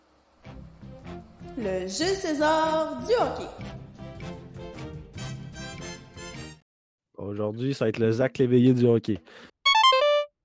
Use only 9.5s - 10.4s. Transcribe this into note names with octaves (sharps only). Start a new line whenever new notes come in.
C#6
A5
C6
C5
D5